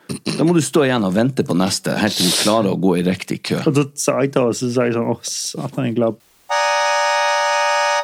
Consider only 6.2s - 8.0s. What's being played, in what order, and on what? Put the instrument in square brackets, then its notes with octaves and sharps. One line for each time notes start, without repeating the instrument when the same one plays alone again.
[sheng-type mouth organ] D5 F#5 G#5 A#5 D#6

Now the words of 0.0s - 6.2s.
Da må du stå igjen og vente på neste, helt til du klarer å gå i riktig kø. Og da sa jeg til oss, så sa jeg sånn Å, satan, jeg er glad